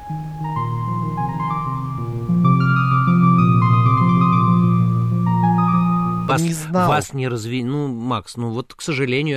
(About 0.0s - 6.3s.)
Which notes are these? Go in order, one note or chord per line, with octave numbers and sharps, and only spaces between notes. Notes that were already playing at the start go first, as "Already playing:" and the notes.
Already playing: G#5
D#3
D#3
D#3 A#5
A#2 C6
A#2
F3
D#3
C3 G#5
A#5
D#3
C6
D#3 D6
C3
C3
A#2
A#2
F3
C3 D6
C3 F6
C3 D#6
C3 D6
F3 D6
C3 D6
A#2 D#6
A#2
C6
A#2 D#6
C3 D6
F3 C6
D6
C3 D#6
A#2 D6
F3
A#2
A#2
A#2
F3
A#2 A#5
F3 G#5
F3 D#6
D6
F3 D#6
F3
A#2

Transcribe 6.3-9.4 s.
вас, не знал. Вас не разви... Ну, Макс, ну вот, к сожалению,